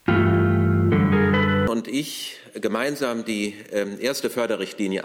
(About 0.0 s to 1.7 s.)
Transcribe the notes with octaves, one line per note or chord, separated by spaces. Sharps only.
G2 E3 A3 F4 G4
F#2 D3 G3 A4
G#4 A#4
A4 B4